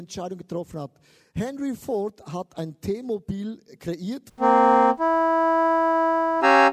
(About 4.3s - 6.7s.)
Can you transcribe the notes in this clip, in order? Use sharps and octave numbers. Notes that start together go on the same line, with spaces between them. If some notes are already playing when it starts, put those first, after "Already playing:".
A#3 C4
E4
C#4 G4 F5 G#5 A#5 E6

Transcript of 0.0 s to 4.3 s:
Entscheidung getroffen hat. Henry Ford hat ein T-Mobil kreiert